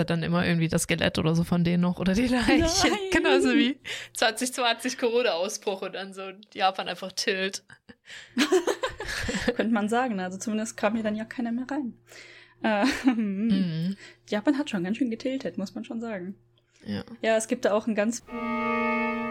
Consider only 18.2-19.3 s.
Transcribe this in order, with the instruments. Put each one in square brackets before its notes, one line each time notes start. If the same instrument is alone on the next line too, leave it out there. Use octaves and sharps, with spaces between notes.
[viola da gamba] A#3 A4 D#5